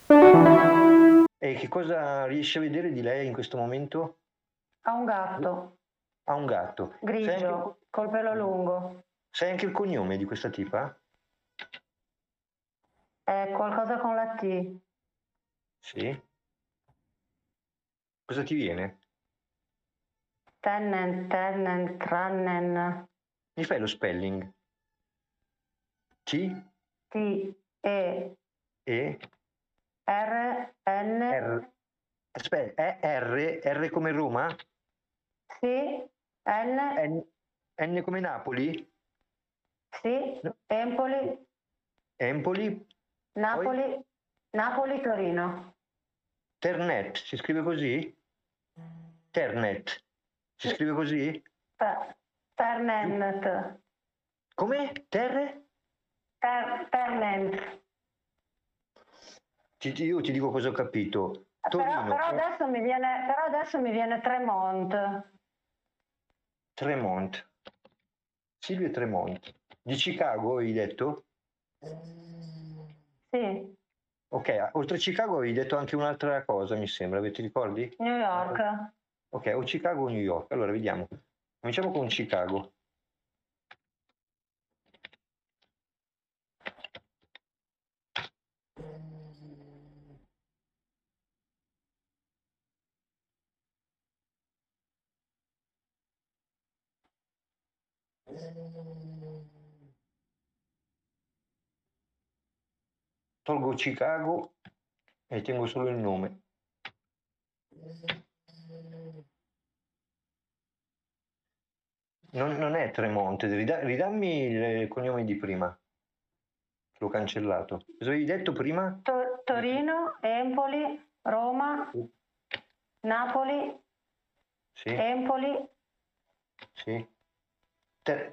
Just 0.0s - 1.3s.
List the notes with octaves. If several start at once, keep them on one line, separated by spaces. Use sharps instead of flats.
D4
F#4
E3
E4
E4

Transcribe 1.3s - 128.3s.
E che cosa riesci a vedere di lei in questo momento? Ha un gatto Ha un gatto. Anche, grigio col pelo lungo. sai anche il cognome di questa tipa? È qualcosa con la T. Sì. Cosa ti viene? Tennen, tennen, trannen. Mi fai lo spelling? T, T, E, E, R, N, R. Aspetta, è R, R come Roma? sì, N, N, N come Napoli? sì, No. Empoli, Empoli? Napoli, Napoli, Torino. Ternet, si scrive così? Ternet, si scrive così? Ter- Ternent, Come? Terre? Ter- Ternent. Ti- io ti dico cosa ho capito. Però, Torino, però adesso mi viene, però adesso mi viene Tremont. Tremont. Silvio Tremont. Di Chicago hai detto? Sì, Ok, oltre a Chicago avevi detto anche un'altra cosa, mi sembra, ti ricordi? New York. Ok, o Chicago o New York. Allora, vediamo. Cominciamo con Chicago. Tolgo Chicago e tengo solo il nome. Non, non è Tremonte, rida- ridammi il cognome di prima. L'ho cancellato. Cosa avevi detto prima? To- Torino, Empoli, Roma, Napoli, Sì, Empoli, sì. Ter-